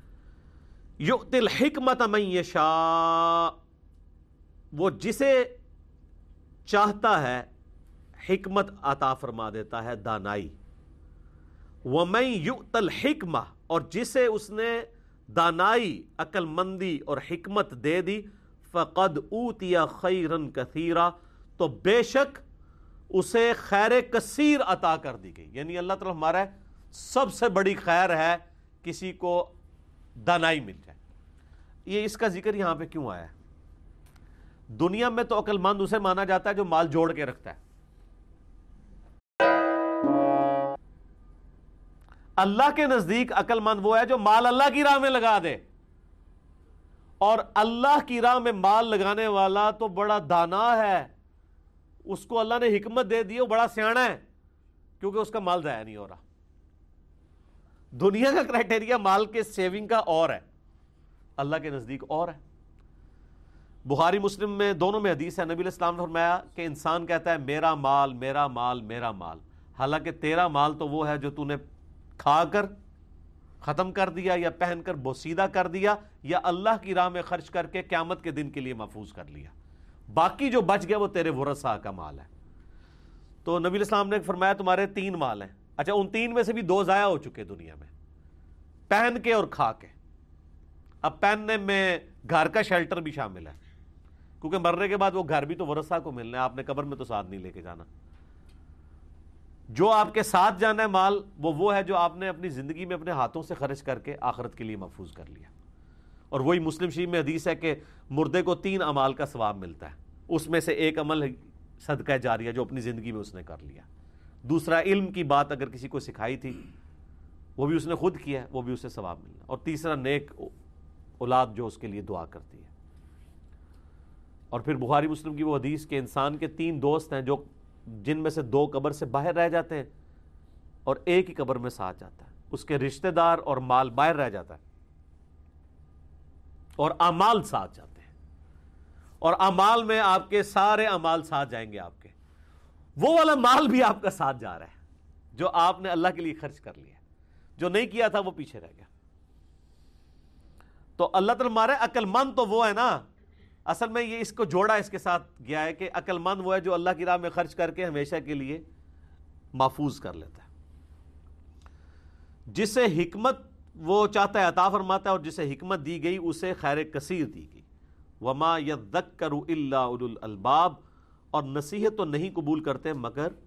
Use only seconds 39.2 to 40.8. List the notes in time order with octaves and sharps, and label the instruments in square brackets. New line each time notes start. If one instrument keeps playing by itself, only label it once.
[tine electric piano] E4 B4 D#5 [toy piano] C#5 [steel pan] F5 G5
[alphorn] C#3 [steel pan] C#4 D4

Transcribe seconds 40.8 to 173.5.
اللہ کے نزدیک عقل مند وہ ہے جو مال اللہ کی راہ میں لگا دے۔ اور اللہ کی راہ میں مال لگانے والا تو بڑا دانا ہے۔ اس کو اللہ نے حکمت دے دی، وہ بڑا سیاح ہے۔ کیونکہ اس کا مال ضائع نہیں ہو رہا۔ دنیا کا کرائٹیریا مال کے سیونگ کا اور ہے۔ اللہ کے نزدیک اور ہے۔ بخاری مسلم میں دونوں میں حدیث ہے۔ نبی الاسلام نے فرمایا کہ انسان کہتا ہے، میرا مال میرا مال میرا مال۔ حالانکہ تیرا مال تو وہ ہے جو تو نے کھا کر ختم کر دیا یا پہن کر بوسیدہ کر دیا یا اللہ کی راہ میں خرچ کر کے قیامت کے دن کے لیے محفوظ کر لیا۔ باقی جو بچ گیا وہ تیرے ورثہ کا مال ہے۔ تو نبی السلام نے فرمایا، تمہارے تین مال ہیں۔ اچھا ان تین میں سے بھی دو ضائع ہو چکے دنیا میں۔ پہن کے اور کھا کے۔ اب پہننے میں گھر کا شیلٹر بھی شامل ہے۔ کیونکہ مرنے کے بعد وہ گھر بھی تو ورثہ کو ملنا ہے، آپ نے قبر میں تو ساتھ نہیں لے کے جانا۔ جو آپ کے ساتھ جانا ہے مال، وہ وہ ہے جو آپ نے اپنی زندگی میں اپنے ہاتھوں سے خرچ کر کے آخرت کے لیے محفوظ کر لیا۔ اور وہی مسلم شریف میں حدیث ہے کہ مردے کو تین امال کا ثواب ملتا ہے۔ اس میں سے ایک عمل صدقہ جاری ہے جو اپنی زندگی میں اس نے کر لیا۔ دوسرا، علم کی بات اگر کسی کو سکھائی تھی، وہ بھی اس نے خود کیا ہے، وہ بھی اسے ثواب ملنا اور تیسرا، نیک اولاد جو اس کے لیے دعا کرتی ہے۔ اور پھر بخاری مسلم کی وہ حدیث کہ انسان کے تین دوست ہیں جو جن میں سے دو قبر سے باہر رہ جاتے ہیں اور ایک ہی قبر میں ساتھ جاتا ہے۔ اس کے رشتہ دار اور مال باہر رہ جاتا ہے اور امال ساتھ جاتے ہیں۔ اور امال میں آپ کے سارے امال ساتھ جائیں گے آپ کے۔ وہ والا مال بھی آپ کا ساتھ جا رہا ہے جو آپ نے اللہ کے لیے خرچ کر لیا جو نہیں کیا تھا وہ پیچھے رہ گیا۔ تو اللہ تعالیٰ مارے عقل مند تو وہ ہے نا۔ اصل میں یہ اس کو جوڑا اس کے ساتھ گیا ہے کہ عقل مند وہ ہے جو اللہ کی راہ میں خرچ کر کے ہمیشہ کے لیے محفوظ کر لیتا ہے۔ جسے حکمت وہ چاہتا ہے، عطا فرماتا ہے، اور جسے حکمت دی گئی، اسے خیر کثیر دی گئی۔ وما یدک کرو اللہ الباب اور نصیحت تو نہیں قبول کرتے مگر